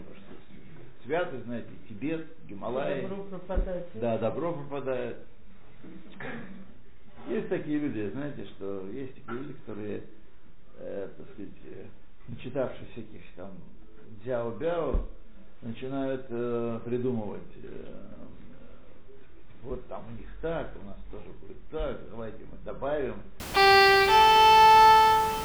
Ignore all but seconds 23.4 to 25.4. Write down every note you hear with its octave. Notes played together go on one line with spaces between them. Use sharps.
G4
A4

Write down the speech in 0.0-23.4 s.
Потому что святость, знаете, Тибет, Гималай. Добро пропадает. Да, добро пропадает. Есть такие люди, знаете, что есть такие люди, которые, э, так сказать, не читавшие всяких там дзяо-бяо, начинают э, придумывать. Э, вот там у них так, у нас тоже будет так, давайте мы добавим,